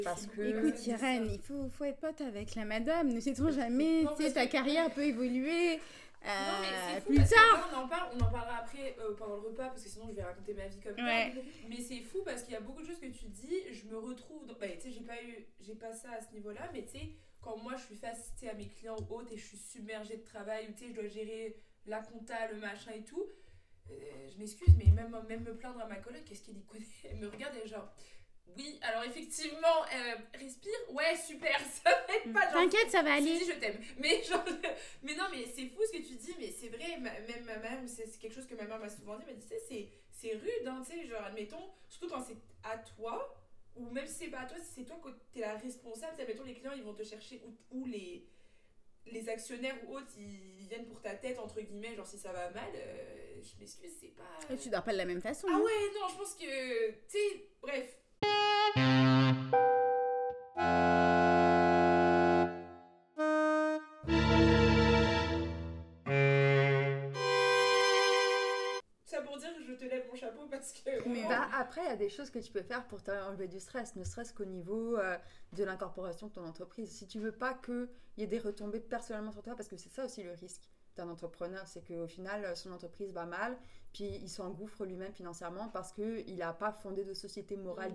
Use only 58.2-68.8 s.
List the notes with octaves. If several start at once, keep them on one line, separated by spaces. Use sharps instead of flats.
G#4
C3
B4 G5
F2 F4 E5 F#5 G#5
D#4
D2 G#2 E4 A#4 A5
E2
C#3
G4 B4 C6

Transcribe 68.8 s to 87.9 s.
ça pour dire que je te lève mon chapeau parce que... Mais Bah, après, il y a des choses que tu peux faire pour t'enlever du stress, ne serait-ce qu'au niveau euh, de l'incorporation de ton entreprise. Si tu veux pas qu'il y ait des retombées personnellement sur toi, parce que c'est ça aussi le risque d'un entrepreneur, c'est qu'au final, son entreprise va mal, puis il s'engouffre lui-même financièrement parce qu'il n'a pas fondé de société morale Mhm.